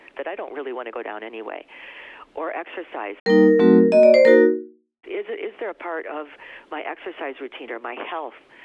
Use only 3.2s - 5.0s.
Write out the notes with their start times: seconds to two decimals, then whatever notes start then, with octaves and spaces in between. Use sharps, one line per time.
3.26 G3 A#3 D#4 A#4
3.59 F#3 A3 C4 D#4 F#4
3.92 A#3 F#4 D#5
4.03 D5
4.14 C5
4.25 A#3 D#4 F#4 A#4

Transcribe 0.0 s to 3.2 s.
that I don't really want to go down anyway. Or exercise.